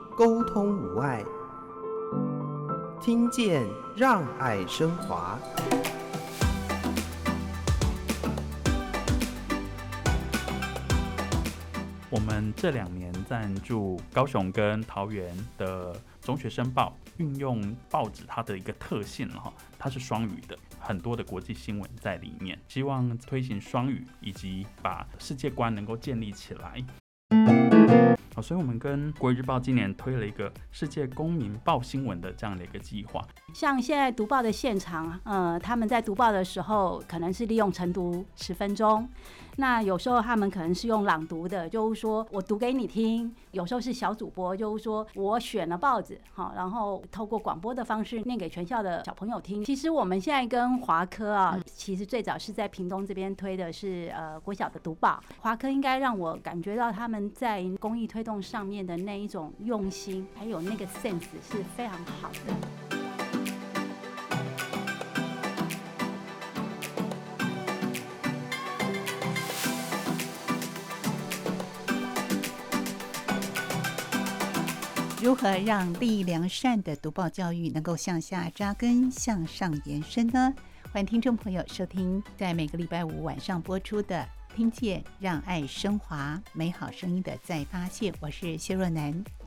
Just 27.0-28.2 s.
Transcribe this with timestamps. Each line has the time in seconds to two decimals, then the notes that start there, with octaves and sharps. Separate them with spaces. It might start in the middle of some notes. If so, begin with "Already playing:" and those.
27.31 A3
27.46 C3 A#3 E4 E5 F#5
27.71 E3 G#3 A3 D#4
27.87 C3 F3 A#3 B3 F4 A#4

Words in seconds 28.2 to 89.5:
好，所以我们跟国语日报今年推了一个世界公民报新闻的这样的一个计划。像现在读报的现场，呃，他们在读报的时候，可能是利用晨读十分钟。那有时候他们可能是用朗读的，就是说我读给你听；有时候是小主播，就是说我选了报纸，好，然后透过广播的方式念给全校的小朋友听。其实我们现在跟华科啊，其实最早是在屏东这边推的是呃国小的读报。华科应该让我感觉到他们在公益推动上面的那一种用心，还有那个 sense 是非常好的。如何让立意良善的读报教育能够向下扎根、向上延伸呢？欢迎听众朋友收听，在每个礼拜五晚上播出的《听见让爱升华美好声音的再发现》，我是谢若楠。